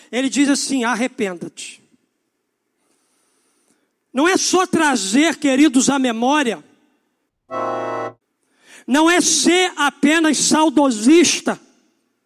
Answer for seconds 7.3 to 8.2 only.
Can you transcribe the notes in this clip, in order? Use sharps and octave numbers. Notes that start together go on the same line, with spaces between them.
A#2 D#3 C4 F#4 E5